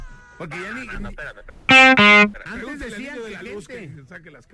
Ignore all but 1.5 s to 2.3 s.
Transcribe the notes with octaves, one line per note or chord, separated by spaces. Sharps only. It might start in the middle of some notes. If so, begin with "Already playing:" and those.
C4
G#3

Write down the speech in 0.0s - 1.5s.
Porque ya ni. No, no, ni- espérame.